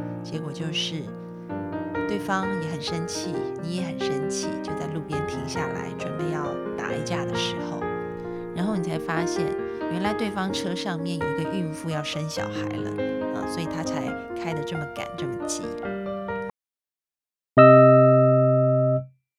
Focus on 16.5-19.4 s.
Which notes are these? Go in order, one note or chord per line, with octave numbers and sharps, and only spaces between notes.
C3 D#5 E6